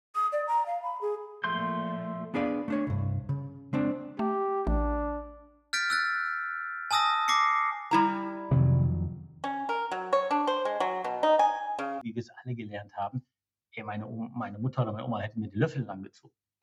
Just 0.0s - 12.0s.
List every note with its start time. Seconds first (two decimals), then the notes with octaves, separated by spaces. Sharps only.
0.15 D#6
0.32 D5
0.47 A#5
0.66 F5
0.83 B5
1.01 G#4
1.44 A#2 F3 A3 C6 G6
2.34 B3 D4 G#4 B4 D5 F5
2.68 A3 D4 C#5
2.87 C2 G2
3.29 C#3
3.73 G#3 C4 D4
4.19 A3 G4
4.67 A1 D4
5.73 F6 G6 A6 B6 D7
5.90 E6 F#6 A6
6.91 G#5 A5 D#6 E6 A#6
7.28 D6 A#6 C7 C#7
7.91 G3 E4 A#5
8.51 F2 C3 D#3 F#3
9.44 C#4
9.69 A#4
9.91 F#3
10.13 C#5
10.31 D4
10.47 C5
10.65 G#3
10.80 F#3
11.04 B2
11.23 D#4
11.39 G#5
11.79 C#3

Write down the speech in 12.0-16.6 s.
wie wir es alle gelernt haben, ey, meine, meine Mutter oder meine Oma hätten mir die Löffel langgezogen.